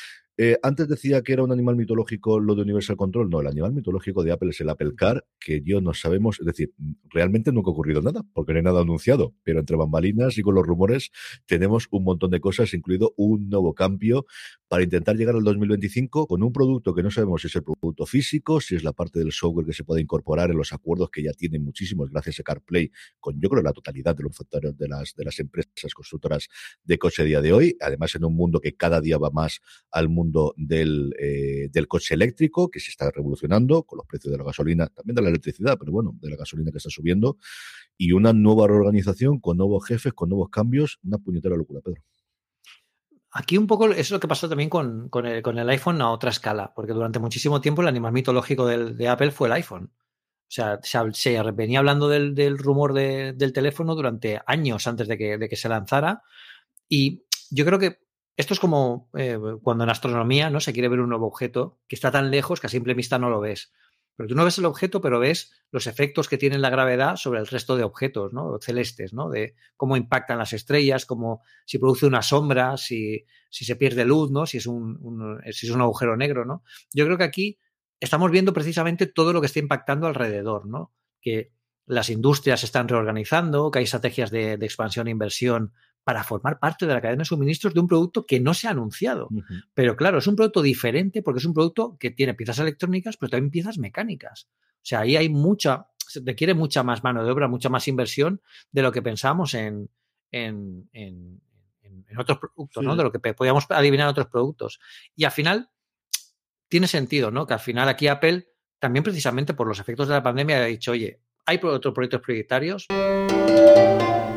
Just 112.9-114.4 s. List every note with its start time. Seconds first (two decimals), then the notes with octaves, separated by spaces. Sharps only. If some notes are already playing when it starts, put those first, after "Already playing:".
Already playing: G3
113.29 A2
113.48 D4
113.57 E4
113.67 F4
113.76 A2 G4
114.00 F4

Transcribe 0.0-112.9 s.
Eh, antes decía que era un animal mitológico lo de Universal Control. No, el animal mitológico de Apple es el Apple Car, que yo no sabemos, es decir, realmente nunca ha ocurrido nada, porque no hay nada anunciado, pero entre bambalinas y con los rumores tenemos un montón de cosas, incluido un nuevo cambio para intentar llegar al 2025 con un producto que no sabemos si es el producto físico, si es la parte del software que se puede incorporar en los acuerdos que ya tienen muchísimos gracias a CarPlay, con yo creo la totalidad de los factores de las, de las empresas constructoras de coche a día de hoy, además en un mundo que cada día va más al mundo mundo del, eh, del coche eléctrico que se está revolucionando con los precios de la gasolina, también de la electricidad, pero bueno, de la gasolina que está subiendo, y una nueva reorganización con nuevos jefes, con nuevos cambios, una puñetera locura, Pedro. Aquí un poco es lo que pasó también con, con, el, con el iPhone a otra escala, porque durante muchísimo tiempo el animal mitológico del, de Apple fue el iPhone. O sea, se, se venía hablando del, del rumor de, del teléfono durante años antes de que, de que se lanzara. Y yo creo que esto es como eh, cuando en astronomía no se quiere ver un nuevo objeto que está tan lejos que a simple vista no lo ves. Pero tú no ves el objeto, pero ves los efectos que tiene la gravedad sobre el resto de objetos, ¿no? Celestes, ¿no? De cómo impactan las estrellas, cómo si produce una sombra, si, si se pierde luz, ¿no? Si es un, si es un agujero negro, ¿no? Yo creo que aquí estamos viendo precisamente todo lo que está impactando alrededor, ¿no? Que las industrias se están reorganizando, que hay estrategias de, expansión e inversión para formar parte de la cadena de suministros de un producto que no se ha anunciado. Uh -huh. Pero claro, es un producto diferente porque es un producto que tiene piezas electrónicas, pero también piezas mecánicas. O sea, ahí hay mucha, se requiere mucha más mano de obra, mucha más inversión de lo que pensamos en, en, en, en otros productos, sí. ¿no? De lo que podíamos adivinar en otros productos. Y al final, tiene sentido, ¿no? Que al final aquí Apple, también precisamente por los efectos de la pandemia, ha dicho, oye, hay otros proyectos prioritarios,